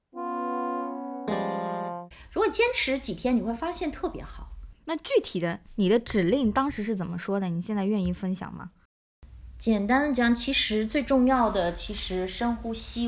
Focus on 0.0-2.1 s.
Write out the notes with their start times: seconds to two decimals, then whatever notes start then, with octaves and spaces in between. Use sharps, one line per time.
0.15 B3 C#4 F4
1.28 F3 G3 G#3